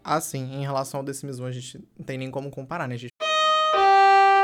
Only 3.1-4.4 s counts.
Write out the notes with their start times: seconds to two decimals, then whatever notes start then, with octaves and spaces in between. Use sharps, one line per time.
3.21 D#5
3.75 G4